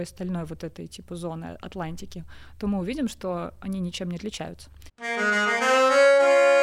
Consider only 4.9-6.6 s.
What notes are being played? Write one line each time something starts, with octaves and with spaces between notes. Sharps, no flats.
A#3
G#3
G#3
A#3
C4
C#4
C#4 F4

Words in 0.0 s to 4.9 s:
остальной вот этой типа зоны Атлантики, то мы увидим, что они ничем не отличаются.